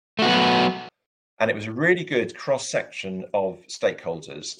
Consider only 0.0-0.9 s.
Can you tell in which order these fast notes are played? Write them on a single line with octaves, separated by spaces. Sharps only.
A3 F#4 B3 F#3